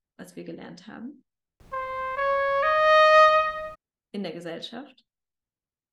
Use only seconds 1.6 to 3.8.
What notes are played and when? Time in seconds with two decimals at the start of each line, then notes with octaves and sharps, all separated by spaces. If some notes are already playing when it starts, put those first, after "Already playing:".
1.72 C5
2.17 C#5
2.63 D#5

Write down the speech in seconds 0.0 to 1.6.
was wir gelernt haben